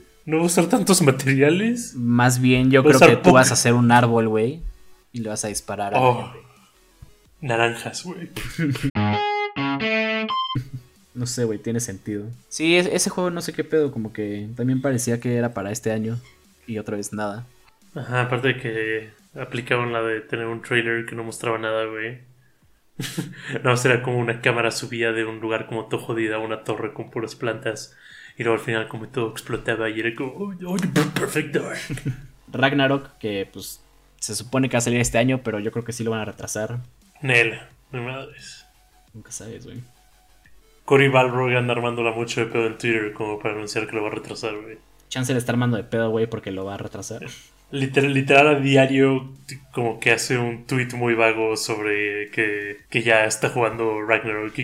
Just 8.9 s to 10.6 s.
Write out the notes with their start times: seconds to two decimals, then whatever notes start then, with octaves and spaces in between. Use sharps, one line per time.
8.96 G#2
9.13 G#4
9.58 C#3
9.81 A3
10.30 C6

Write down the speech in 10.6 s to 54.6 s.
No sé, güey, tiene sentido. Sí, es- ese juego no sé qué pedo, como que también parecía que era para este año y otra vez nada. Ajá, aparte de que aplicaban la de tener un trailer que no mostraba nada, güey. no, era como una cámara subía de un lugar como todo jodida a una torre con puras plantas. Y luego al final como todo explotaba y era como... Oh, oh, perfect dark. Ragnarok, que pues se supone que va a salir este año, pero yo creo que sí lo van a retrasar. Nel, mi madres. Nunca sabes, güey. Cory Balrog anda armándola mucho de pedo en Twitter como para anunciar que lo va a retrasar, güey. Chance le está armando de pedo, güey, porque lo va a retrasar. Literal, literal a diario como que hace un tweet muy vago sobre que, que ya está jugando Ragnarok y